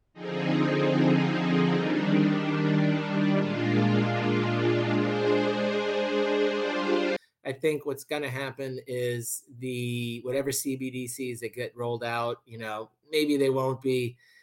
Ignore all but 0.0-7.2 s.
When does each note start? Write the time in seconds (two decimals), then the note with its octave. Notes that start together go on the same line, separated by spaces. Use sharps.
0.13 D3 F3 C4 D#4 G#4
1.73 D#3 G3 D4
3.33 A#2 G#3 D4 F4
4.93 G#3 D4 G#4 C5
6.52 G3 D4 F4 C5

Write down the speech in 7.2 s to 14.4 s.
I think what's going to happen is the whatever CBDCs that get rolled out, you know, maybe they won't be